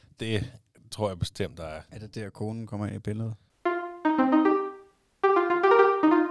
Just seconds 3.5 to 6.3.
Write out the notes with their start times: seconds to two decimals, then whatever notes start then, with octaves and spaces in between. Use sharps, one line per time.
3.65 F4
4.05 D#4
4.18 C4
4.32 D#4
4.45 G4
5.24 G4
5.36 F4
5.50 F4
5.63 G4
5.71 A#4
5.79 G4
6.03 D#4
6.11 F4